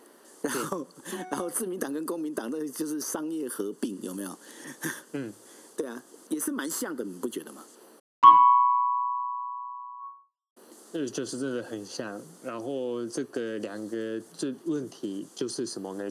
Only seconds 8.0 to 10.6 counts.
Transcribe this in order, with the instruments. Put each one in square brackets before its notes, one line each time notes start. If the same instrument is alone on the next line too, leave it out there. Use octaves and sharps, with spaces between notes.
[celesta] B5 C#6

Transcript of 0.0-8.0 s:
然后然后自民党跟公民党那就是商业合并，有没有？嗯，对啊。也是蛮像的，你不觉得吗？